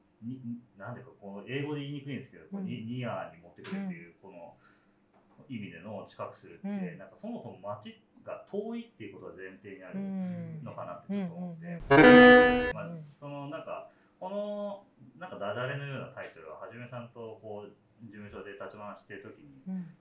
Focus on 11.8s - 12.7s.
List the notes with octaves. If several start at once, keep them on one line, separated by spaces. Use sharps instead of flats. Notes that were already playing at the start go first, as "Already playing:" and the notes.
C#3
D#3
B3